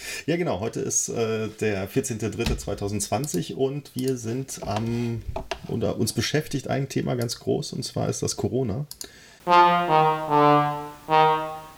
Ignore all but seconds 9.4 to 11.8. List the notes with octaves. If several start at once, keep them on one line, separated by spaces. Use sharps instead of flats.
F3
D#3
D3
D#3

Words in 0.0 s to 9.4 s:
Ja, genau. Heute ist äh, der 14.03.2020 und wir sind am, oder uns beschäftigt ein Thema ganz groß und zwar ist das Corona,